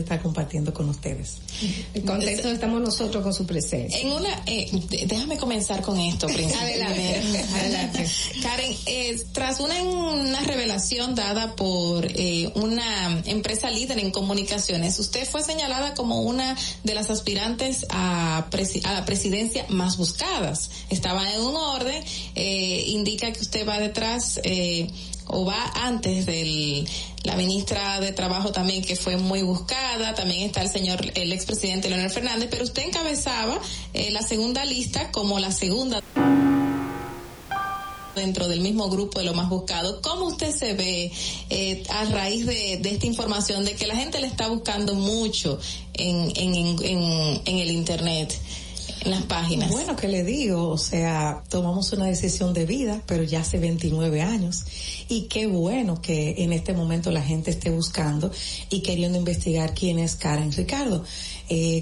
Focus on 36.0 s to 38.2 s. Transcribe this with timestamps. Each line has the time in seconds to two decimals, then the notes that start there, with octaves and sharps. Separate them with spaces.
36.16 F#2 A#2 C#3 B3 D4
37.51 G5 D6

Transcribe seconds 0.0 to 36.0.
estar compartiendo con ustedes. Contentos estamos nosotros con su presencia. En una, eh, déjame comenzar con esto, Princesa. adelante, adelante. Karen, eh, tras una, una, revelación dada por eh, una empresa líder en comunicaciones, usted fue señalada como una de las aspirantes a, presi a la presidencia más buscadas. Estaban en un orden, eh, indica que usted va detrás eh, o va antes del la ministra de Trabajo también que fue muy buscada, también está el señor el expresidente Leonel Fernández, pero usted encabezaba eh, la segunda lista como la segunda